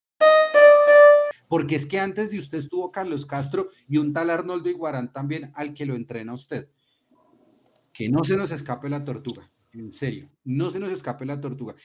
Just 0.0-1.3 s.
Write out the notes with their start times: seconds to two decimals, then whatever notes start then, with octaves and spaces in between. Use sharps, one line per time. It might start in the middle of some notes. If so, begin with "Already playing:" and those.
0.21 D#5
0.54 D5
0.88 D5